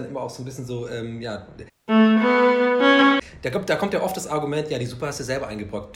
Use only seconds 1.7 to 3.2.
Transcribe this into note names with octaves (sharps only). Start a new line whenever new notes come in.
A3
B3
C#4